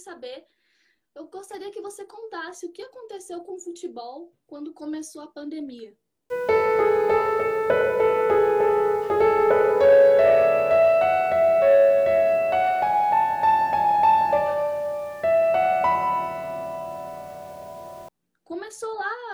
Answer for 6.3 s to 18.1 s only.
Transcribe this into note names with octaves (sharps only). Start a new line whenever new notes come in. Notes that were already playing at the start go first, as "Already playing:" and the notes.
Already playing: B4
A4
G#4
A4
A4
B4
A4
G#4
A4
G#4
A4
B4
C#5
E5
D5
E5
F#5
E5
C#5
E5
F#5
G#5
A5
A5
G#5
A5
D5
E5
F#5
B5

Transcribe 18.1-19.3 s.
Começou lá,